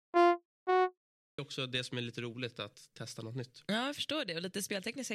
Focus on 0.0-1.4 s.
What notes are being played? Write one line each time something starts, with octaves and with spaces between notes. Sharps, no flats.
F4
F#4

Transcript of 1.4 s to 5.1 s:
också det som är lite roligt att testa något nytt. Ja, jag förstår det. Och lite speltekniska